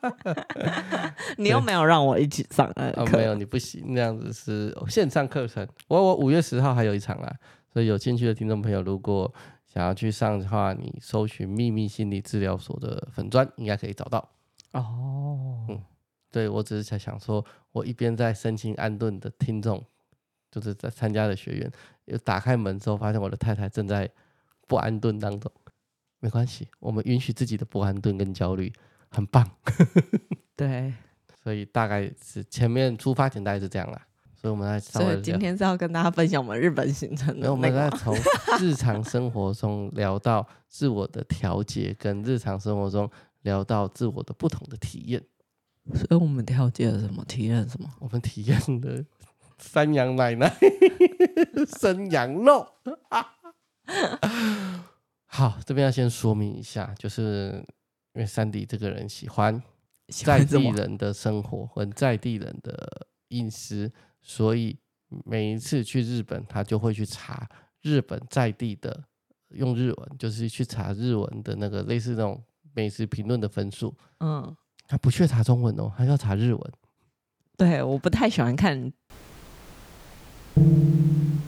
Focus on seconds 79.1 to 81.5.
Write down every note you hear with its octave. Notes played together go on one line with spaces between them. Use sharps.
D3 E3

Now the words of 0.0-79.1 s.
你又没有让我一起上啊？哦，没有，你不行，那样子是线上课程。我我五月十号还有一场啊，所以有兴趣的听众朋友，如果想要去上的话，你搜寻秘密心理治疗所的粉专，应该可以找到。哦，嗯，对，我只是在想说，我一边在身心安顿的听众，就是在参加的学员，又打开门之后，发现我的太太正在不安顿当中。没关系，我们允许自己的不安顿跟焦虑，很棒。对，所以大概是前面出发前大概是这样啦。所以我们来，所以今天是要跟大家分享我们日本行程的。没有，我们在从日常生活中聊到自我的调节，跟日常生活中聊到自我的不同的体验。所以我们调节了什么？体验什么？我们体验了山羊奶奶生羊肉。好，这边要先说明一下，就是因为珊迪这个人喜欢在地人的生活和在地人的饮食，所以每一次去日本，他就会去查日本在地的，用日文就是去查日文的那个类似那种美食评论的分数。嗯，他不去查中文哦，他要查日文。对，我不太喜欢看